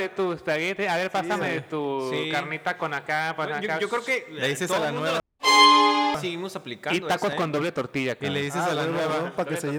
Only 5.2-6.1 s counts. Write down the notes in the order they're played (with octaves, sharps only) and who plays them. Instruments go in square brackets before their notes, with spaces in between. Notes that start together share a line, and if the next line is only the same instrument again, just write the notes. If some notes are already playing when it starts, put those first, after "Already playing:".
[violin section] D4 G#4 C6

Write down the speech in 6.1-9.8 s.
la seguimos aplicando. Y tacos esa, ¿eh? con doble tortilla. Y cabrón. le dices Ah, a la nueva, para que Doble se llene.